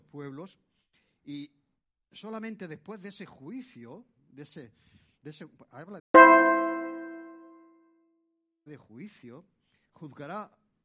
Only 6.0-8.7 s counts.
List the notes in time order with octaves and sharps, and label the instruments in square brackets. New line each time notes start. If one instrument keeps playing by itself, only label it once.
[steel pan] E4 C5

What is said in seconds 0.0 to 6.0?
pueblos y solamente después de ese juicio, de ese, de ese, habla